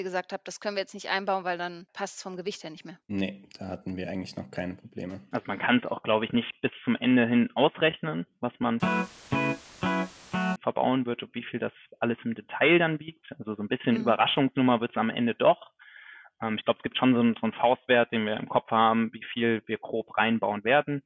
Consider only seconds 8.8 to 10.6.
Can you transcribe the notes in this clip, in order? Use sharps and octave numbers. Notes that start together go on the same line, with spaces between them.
F#3 A3 E4 B4
C#3 A3 E4 B4
F#3 C#4 E4 B4
F#3 A3 F#4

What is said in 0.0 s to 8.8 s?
gesagt habt, das können wir jetzt nicht einbauen, weil dann passt es vom Gewicht her nicht mehr. Nee, da hatten wir eigentlich noch keine Probleme. Also man kann es auch, glaube ich, nicht bis zum Ende hin ausrechnen, was man